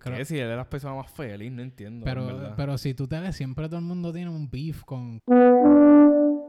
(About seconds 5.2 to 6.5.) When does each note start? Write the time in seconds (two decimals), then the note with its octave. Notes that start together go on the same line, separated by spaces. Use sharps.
5.29 B3
5.63 D4